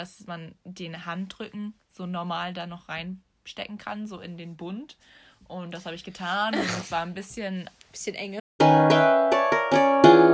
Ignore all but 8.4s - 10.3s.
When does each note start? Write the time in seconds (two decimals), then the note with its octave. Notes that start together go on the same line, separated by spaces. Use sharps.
8.60 D#3 C#4 B4 G#5
8.90 B4 E5 F5 G5
9.32 C#5 D5 A5
9.52 A#4
9.71 C#4 C#5 D5
10.04 E3 F4 G#4 F#5